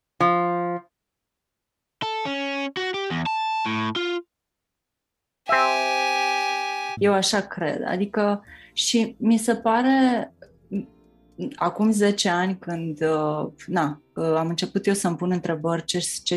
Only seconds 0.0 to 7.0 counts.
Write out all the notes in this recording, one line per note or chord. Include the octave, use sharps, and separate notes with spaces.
F3
A4
C#4
F#4
G4
E2
A5
A2
F4
C4 G4 E5 G#5